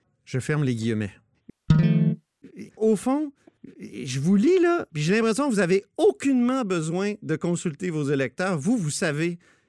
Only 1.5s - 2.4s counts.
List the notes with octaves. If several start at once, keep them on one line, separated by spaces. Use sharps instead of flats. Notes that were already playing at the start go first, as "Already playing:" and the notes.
D#3 F3 G3 A3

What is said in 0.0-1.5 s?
Je ferme les guillemets.